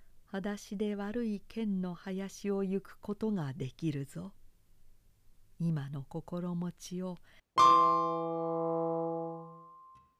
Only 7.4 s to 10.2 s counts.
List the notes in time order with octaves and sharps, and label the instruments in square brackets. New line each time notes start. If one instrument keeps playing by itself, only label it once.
[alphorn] E3 [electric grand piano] C6 D6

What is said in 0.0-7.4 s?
裸足で悪い剣の林を行くことができるぞ。今の心持ちを